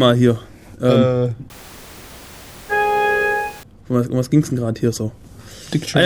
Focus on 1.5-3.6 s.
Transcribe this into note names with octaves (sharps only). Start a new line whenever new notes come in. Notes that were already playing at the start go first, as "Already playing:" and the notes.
C2 G#4 G#5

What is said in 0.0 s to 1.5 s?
mir mal hier. Ähm, Äh,